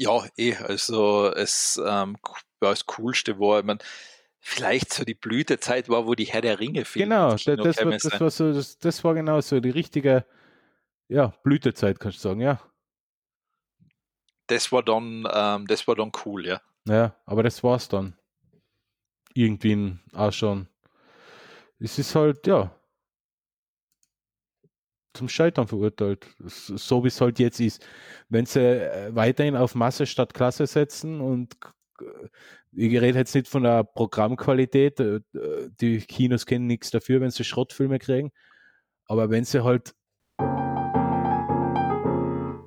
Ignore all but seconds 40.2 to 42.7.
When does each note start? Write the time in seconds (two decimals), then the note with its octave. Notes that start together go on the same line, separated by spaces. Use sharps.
40.39 F2 C#3 F3 A#3 G5
40.57 G5
40.77 G5
40.94 F2 C#3 F3 A#3 G5
41.12 G5
41.25 G5
41.31 G#5
41.48 F2 C#3 F3 A#3 G#5
41.62 G5
41.76 G5
41.90 G#4
42.03 F2 C#3 F3 A#3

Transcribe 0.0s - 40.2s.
Ja, eh, also es ähm, das Coolste war, ich mein, vielleicht so die Blütezeit war, wo die Herr der Ringe Filme Genau, das, das, war, das war so, das, das war genau so die richtige ja, Blütezeit, kannst du sagen, ja. Das war dann, ähm, das war dann cool, ja. Ja, aber das war's dann. Irgendwie auch schon. Es ist halt, ja, zum Scheitern verurteilt. So wie es halt jetzt ist. Wenn sie äh, weiterhin auf Masse statt Klasse setzen und ich rede jetzt nicht von der Programmqualität, äh, die Kinos kennen nichts dafür, wenn sie Schrottfilme kriegen, aber wenn sie halt